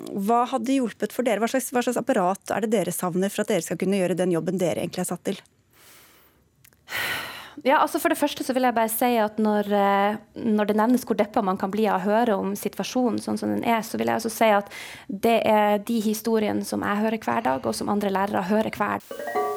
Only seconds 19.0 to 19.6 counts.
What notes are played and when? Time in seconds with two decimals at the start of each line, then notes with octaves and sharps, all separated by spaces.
19.11 C#5
19.19 D5
19.27 F5
19.35 F4 G#4 C#5 F#5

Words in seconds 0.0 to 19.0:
hva hadde hjulpet for dere? Hva slags, hva slags apparat er det dere savner for at dere skal kunne gjøre den jobben dere egentlig er satt til? Ja, altså For det første så vil jeg bare si at når, eh, når det nevnes hvor deppa man kan bli av å høre om situasjonen sånn som den er, så vil jeg også si at det er de historiene som jeg hører hver dag, og som andre lærere hører hver